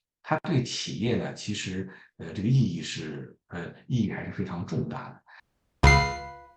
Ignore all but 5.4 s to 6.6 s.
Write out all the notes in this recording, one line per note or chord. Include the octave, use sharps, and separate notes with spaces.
C#2 F4 B4 C7